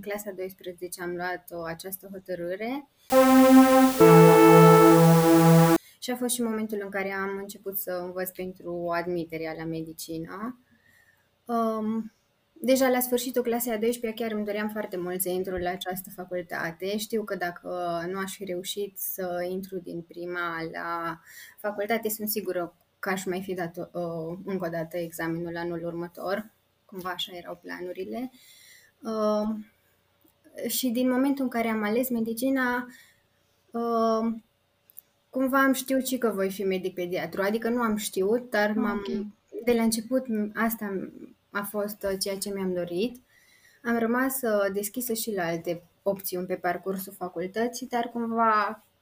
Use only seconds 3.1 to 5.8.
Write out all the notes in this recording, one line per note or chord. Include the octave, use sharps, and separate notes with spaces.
C4
E3 A4